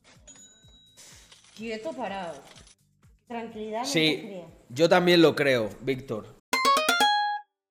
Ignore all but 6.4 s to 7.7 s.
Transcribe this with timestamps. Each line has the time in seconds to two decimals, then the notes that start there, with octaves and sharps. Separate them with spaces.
6.53 C6
6.65 C#5
6.77 D#5
6.89 F5
7.00 G#5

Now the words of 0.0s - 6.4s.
Quieto parado. Tranquilidad, Sí, fría. yo también lo creo, Víctor.